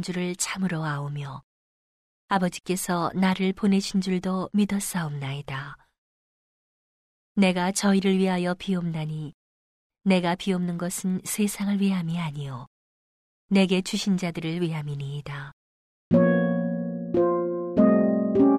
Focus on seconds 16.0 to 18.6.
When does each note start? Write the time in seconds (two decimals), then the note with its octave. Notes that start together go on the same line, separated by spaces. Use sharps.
16.11 F3 A#3 B3 C#5
17.14 F4 C5
17.77 G3 A3 C4 D#5
18.35 C#4 G4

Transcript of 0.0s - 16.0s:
줄을 참으로 아오며 아버지께서 나를 보내신 줄도 믿었사옵나이다. 내가 저희를 위하여 비옵나니 내가 비옵는 것은 세상을 위함이 아니요 내게 주신 자들을 위함이니이다.